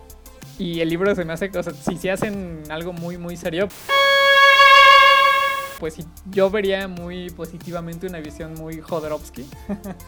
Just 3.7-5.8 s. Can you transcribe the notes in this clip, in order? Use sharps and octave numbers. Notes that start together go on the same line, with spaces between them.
C#5